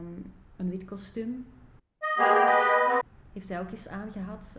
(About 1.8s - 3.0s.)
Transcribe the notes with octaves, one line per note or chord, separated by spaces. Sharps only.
D#5
G#3 A#3 B3 G4 G#4
G5
B4 D#5
B3 C4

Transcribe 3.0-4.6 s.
heeft hij ook eens aangehad.